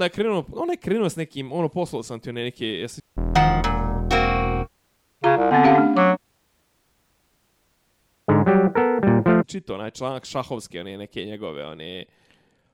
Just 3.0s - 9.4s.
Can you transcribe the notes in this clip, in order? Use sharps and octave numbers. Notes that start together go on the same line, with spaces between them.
E1
D#3 F3 F#5
A#2
A#3 C4 F#4
C#3 F4 A#5
C2
D3 B3 C4
C#4 G4 F5
A3 D4
F#3 D6
G#2 D3 G#3
F#3 G3 G4
B3 A4 A#4
A#2 G3
F3 A3 F5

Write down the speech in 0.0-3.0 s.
je krenuo, on je krenuo s nekim, ono poslao sam ti one neke, jesi